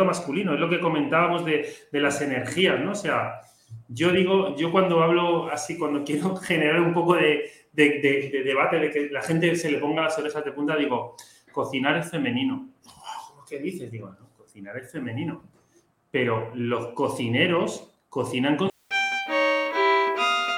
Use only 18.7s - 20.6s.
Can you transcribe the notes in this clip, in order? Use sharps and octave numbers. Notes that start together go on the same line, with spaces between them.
G5
D#4 C#5
E4 G4
F5 D#6